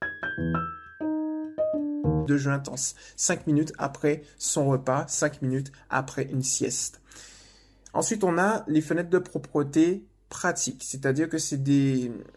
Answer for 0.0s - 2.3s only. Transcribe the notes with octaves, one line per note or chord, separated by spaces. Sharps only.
G#6
G6
E2
E6
D#4
D#5
D4
D#2